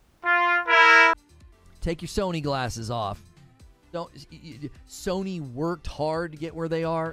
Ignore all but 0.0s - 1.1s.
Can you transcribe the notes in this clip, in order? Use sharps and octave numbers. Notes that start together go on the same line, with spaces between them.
F4
E4 A#4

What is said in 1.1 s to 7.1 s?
Take your Sony glasses off don't Sony worked hard to get where they are.